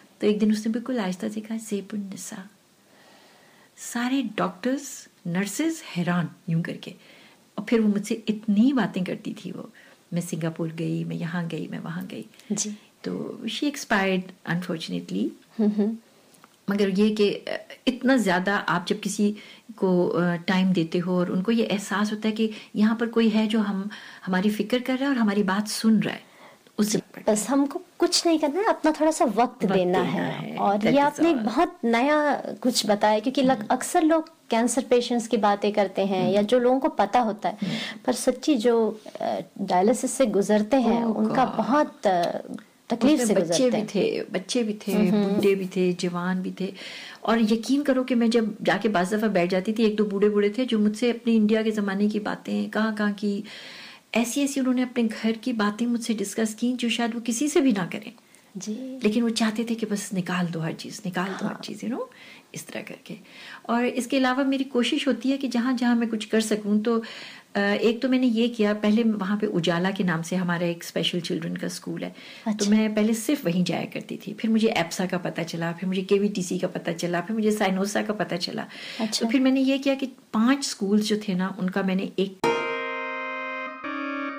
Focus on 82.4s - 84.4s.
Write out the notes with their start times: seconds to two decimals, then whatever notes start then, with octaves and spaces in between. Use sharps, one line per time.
82.44 C4 A#4 D#5
83.84 C#4 D#4 D5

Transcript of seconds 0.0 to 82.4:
तो एक दिन उसने बिल्कुल आहिस्ता से कहा निसा। सारे डॉक्टर्स नर्सेज हैरान, यूँ करके। और फिर वो मुझसे इतनी बातें करती थी वो, मैं सिंगापुर गई, मैं यहाँ गई, मैं वहाँ गई। जी। तो शी एक्सपायर्ड अनफॉर्चुनेटली मगर ये कि इतना ज़्यादा आप जब किसी को टाइम देते हो और उनको ये एहसास होता है कि यहाँ पर कोई है जो हम हमारी फ़िक्र कर रहा है और हमारी बात सुन रहा है बस हमको कुछ नहीं करना है अपना थोड़ा सा वक्त, वक्त देना, देना है, है और ये आपने बहुत नया कुछ बताया क्योंकि लग, हम्म। अक्सर लोग कैंसर पेशेंट्स की बातें करते हैं हम्म। या जो लोगों को पता होता है हम्म। पर सच्ची जो डायलिसिस से गुजरते हैं oh उनका बहुत तकलीफ़ से बच्चे भी थे बच्चे भी थे बूढ़े भी थे जवान भी थे। और यकीन करो कि मैं जब जाके बाज दफ़ा बैठ जाती थी एक दो बूढ़े बूढ़े थे जो मुझसे अपने इंडिया के ज़माने की बातें कहाँ कहाँ की ऐसी ऐसी उन्होंने अपने घर की बातें मुझसे डिस्कस की जो शायद वो किसी से भी ना करें। जी। लेकिन वो चाहते थे कि बस निकाल दो हर चीज़ निकाल दो हर हाँ। चीज़ यू नो इस तरह करके और इसके अलावा मेरी कोशिश होती है कि जहाँ जहाँ मैं कुछ कर सकूँ तो एक तो मैंने ये किया पहले वहाँ पे उजाला के नाम से हमारा एक स्पेशल चिल्ड्रन का स्कूल है तो अच्छा। तो मैं पहले सिर्फ़ वहीं जाया करती थी फिर मुझे एप्सा का पता चला फिर मुझे केवीटीसी का पता चला फिर मुझे साइनोसा का पता चला अच्छा। तो फिर मैंने ये किया कि पाँच स्कूल्स जो थे ना उनका मैंने एक